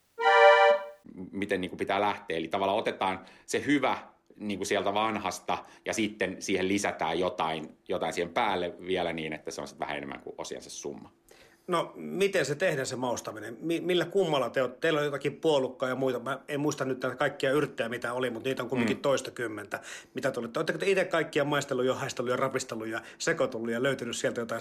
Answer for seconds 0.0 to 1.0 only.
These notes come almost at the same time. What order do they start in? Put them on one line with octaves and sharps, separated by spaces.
A#4 B5 G5 D5